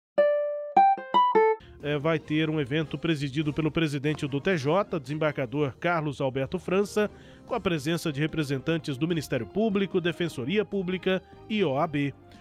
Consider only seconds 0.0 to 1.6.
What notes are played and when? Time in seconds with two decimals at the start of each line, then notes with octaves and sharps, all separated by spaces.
0.18 D5
0.76 G5
0.97 C5
1.14 B5
1.35 A4